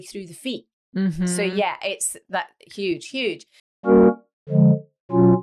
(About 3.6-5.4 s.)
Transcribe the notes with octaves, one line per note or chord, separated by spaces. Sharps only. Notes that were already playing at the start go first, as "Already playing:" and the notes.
G3 A#3 C#4 F#4 A#4
D3 F3 G#3
B2 F#3 C#4 F4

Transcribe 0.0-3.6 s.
through the feet. Mm-hmm. So yeah, it's that huge, huge.